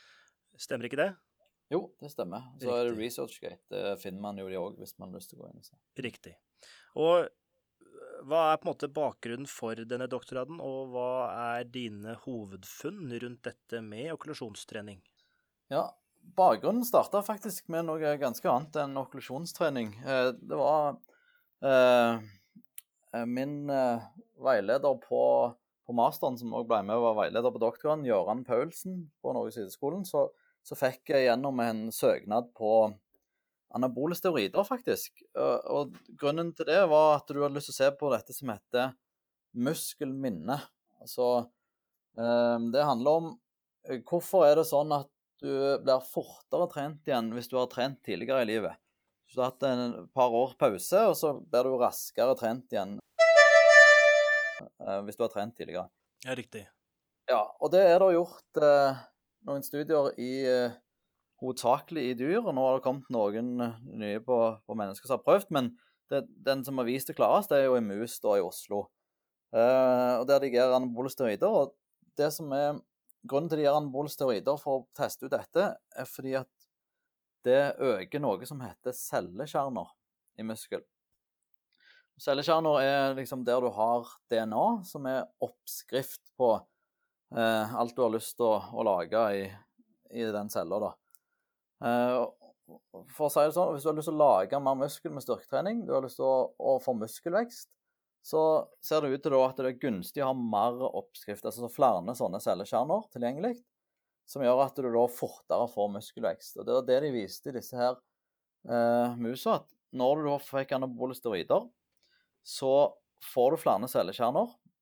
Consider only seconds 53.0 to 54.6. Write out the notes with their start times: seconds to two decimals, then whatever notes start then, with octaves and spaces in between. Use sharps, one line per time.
53.19 E5
53.36 D5
53.52 E5
53.68 D5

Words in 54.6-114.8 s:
eh, hvis du har trent tidligere. Ja, riktig. Ja, og det er det gjort eh, noen studier i hovedsakelig i dyr, og nå har det kommet noen eh, nye på, på mennesker som har prøvd, men det, den som har vist det klarest, det er jo i mus da i Oslo. Eh, og Der de gir anabole steroider. og det som er Grunnen til de gir anabole steroider for å teste ut dette, er fordi at det øker noe som heter cellekjerner i muskel. Cellekjerner er liksom der du har DNA, som er oppskrift på eh, alt du har lyst til å, å lage i, i, den cella. Eh, for å si det sånn, Hvis du har lyst til å lage mer muskel med styrketrening, du har lyst til å, å få muskelvekst, så ser det ut til at det er gunstig å ha mer oppskrift, altså flere sånne cellekjerner tilgjengelig som gjør at du da fortere får muskelvekst. Og Det var det de viste i disse her eh, musa, at når du fikk anabole steroider, så får du flere cellekjerner,